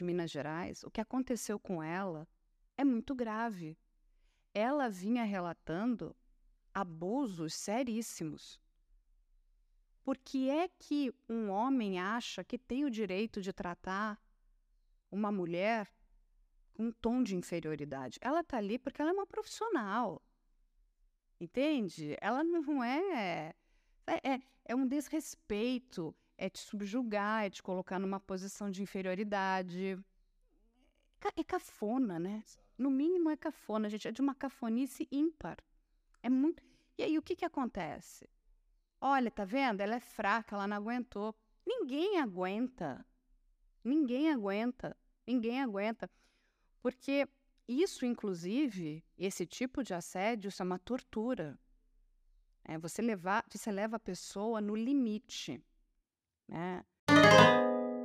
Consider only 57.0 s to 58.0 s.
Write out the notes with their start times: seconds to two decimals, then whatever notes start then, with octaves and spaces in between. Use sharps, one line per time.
57.08 D4
57.16 D#5
57.23 G#4
57.31 C5
57.38 B3